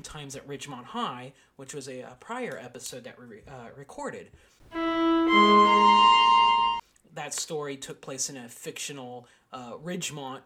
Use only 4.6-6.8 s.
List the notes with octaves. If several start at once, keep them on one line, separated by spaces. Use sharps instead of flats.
E4
G#3 C6
A#5 C6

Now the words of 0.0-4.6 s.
Times at Ridgemont High, which was a, a prior episode that we uh, recorded.